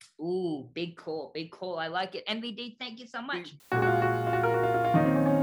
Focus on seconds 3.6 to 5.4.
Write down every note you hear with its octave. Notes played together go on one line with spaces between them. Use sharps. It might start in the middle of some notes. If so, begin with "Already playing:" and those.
A#2 G#3 F#4
F#4
F4
F#4
F4
F#4
A#4
F#4
F4
F4
F4
D#3 F#3 A#3 D#4
C4
C#4
C#4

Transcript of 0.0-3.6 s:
Ooh, big call, big call. I like it. MVD, thank you so much.